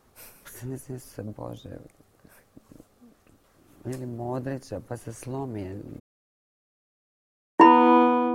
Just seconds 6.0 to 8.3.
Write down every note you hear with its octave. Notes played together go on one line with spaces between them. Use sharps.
B3 E4 B5